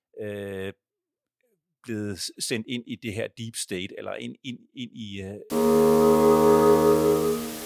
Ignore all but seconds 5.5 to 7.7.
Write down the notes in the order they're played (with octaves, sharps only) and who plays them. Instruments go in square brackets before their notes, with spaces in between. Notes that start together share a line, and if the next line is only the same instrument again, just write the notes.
[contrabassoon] D#2 [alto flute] G#4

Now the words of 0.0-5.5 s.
øh, blevet sendt ind i det her deep state, eller ind, ind, ind i øh, øh,